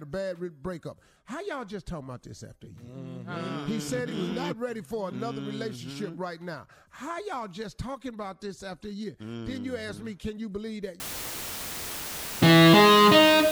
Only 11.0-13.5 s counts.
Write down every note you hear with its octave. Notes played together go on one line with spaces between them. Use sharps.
E3
G#3
D#4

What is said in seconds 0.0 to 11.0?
a bad re- breakup. How y'all just talking about this after a year? Mm-hmm. He said he was not ready for another relationship right now. How y'all just talking about this after a year? Then you ask me, can you believe that?